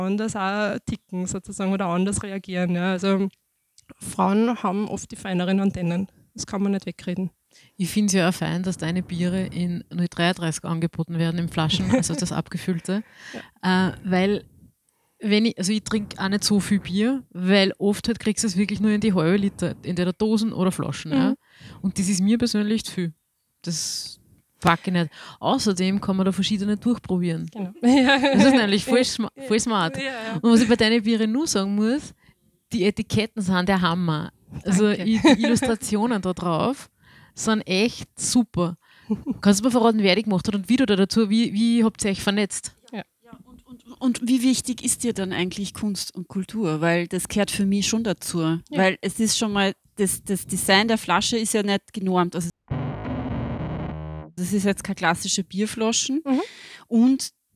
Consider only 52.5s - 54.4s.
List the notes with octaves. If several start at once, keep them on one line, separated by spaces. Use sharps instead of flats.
F2 B2 D3 B3
G#1
A1 D#2 B2 C4
B1 E2 A#2 C#3
E1 B1 D#3
D#2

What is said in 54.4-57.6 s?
das ist jetzt keine klassische Bierflaschen. Mhm. Und